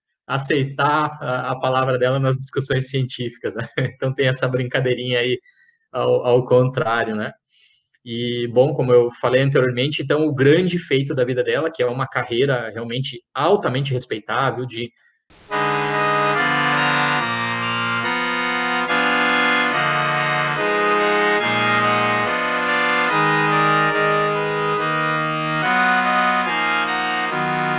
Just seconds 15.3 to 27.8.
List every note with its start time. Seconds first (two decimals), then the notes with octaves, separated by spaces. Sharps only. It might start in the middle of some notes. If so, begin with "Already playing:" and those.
15.50 D3 G#3 D#4 B4 D#5
15.93 B4 D#5
16.34 D3 F3 B3 D4 F4 D5 F5
16.76 A#5 D6
17.19 A#2 F3 A#3
17.60 D6 F6
18.02 F3 B3 F4 F#5 A#5
18.87 F3 B3 D4 F4 F5 G#5
19.71 D3 F3 A#3 D#5 F#5
20.55 F3 G#3 D#4 B4 D#5
20.98 D#5 F#5
21.40 A#2 F3 G#3 D#4 F5 G#5
21.83 D#5 F#5
22.24 F3 B3 D4 F4
22.66 D5 F5
23.08 D#3 G#3 D#4 B4 D#5
23.51 A#4 D5
23.93 D#3 G#3 D#4
24.35 B4
24.77 D#3 A#3 D#4 B4
25.61 F#3 B3 F4 D#5 F#5
26.03 D#5 F#5
26.45 F3 A#3 D#4 F5 G#5
26.87 F#5 A#5
27.29 D#3 F#3 B3 F4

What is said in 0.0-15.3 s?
aceitar a, a palavra dela nas discussões científicas, né? Então tem essa brincadeirinha aí ao, ao contrário, né? E, bom, como eu falei anteriormente, então o grande feito da vida dela, que é uma carreira realmente altamente respeitável, de